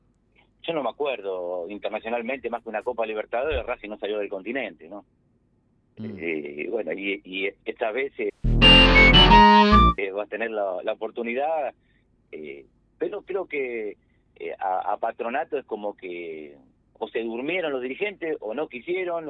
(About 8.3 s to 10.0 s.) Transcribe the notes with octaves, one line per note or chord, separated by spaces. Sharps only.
D#1
F1 A3 C4 F7
C#7
D3 F#3 F#7
G#3 A#5
A#1 D6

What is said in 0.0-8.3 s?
yo no me acuerdo internacionalmente más que una Copa Libertadores, Racing no salió del continente, ¿no? Mm. Eh, bueno, y, esta vez